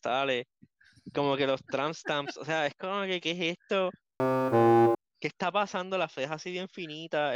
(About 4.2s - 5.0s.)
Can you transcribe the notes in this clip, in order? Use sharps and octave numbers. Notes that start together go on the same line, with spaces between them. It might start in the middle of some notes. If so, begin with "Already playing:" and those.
Already playing: C3
A#2